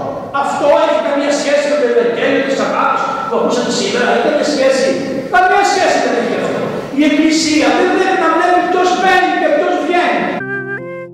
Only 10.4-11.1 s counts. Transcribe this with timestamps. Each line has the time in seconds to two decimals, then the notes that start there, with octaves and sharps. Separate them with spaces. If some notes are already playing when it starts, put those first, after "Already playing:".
Already playing: C3 G3 C4 G4
10.53 F4
10.78 F3 C5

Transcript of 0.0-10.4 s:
Αυτό έχει καμία σχέση με το Ευαγγέλιο της αγάπης που ακούσατε σήμερα, έχει καμία σχέση. Καμία σχέση δεν έχει αυτό. Η Εκκλησία δεν πρέπει να βλέπει ποιος μπαίνει και ποιο βγαίνει.